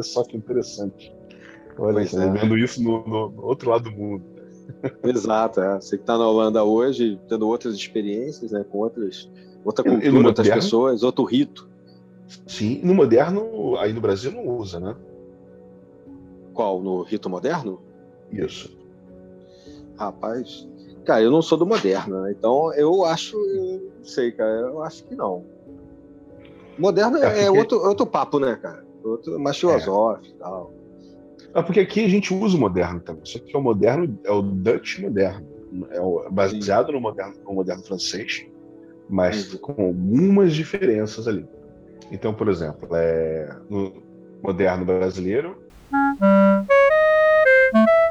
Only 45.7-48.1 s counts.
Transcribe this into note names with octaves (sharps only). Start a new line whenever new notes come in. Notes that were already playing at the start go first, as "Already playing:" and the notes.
C#4
G3
C#5
D#5
C5
A3
E5